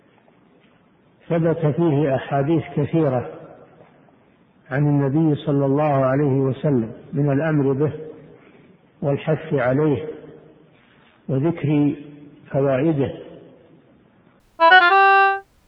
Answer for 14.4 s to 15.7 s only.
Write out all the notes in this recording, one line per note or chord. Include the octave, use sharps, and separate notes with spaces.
E4
F#4
F4
G4